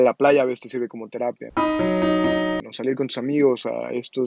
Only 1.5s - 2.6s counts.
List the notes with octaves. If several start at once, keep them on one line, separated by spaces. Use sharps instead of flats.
D#4 B5 D#6
F#3
D#4
D#4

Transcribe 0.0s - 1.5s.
la playa a veces te sirve como terapia,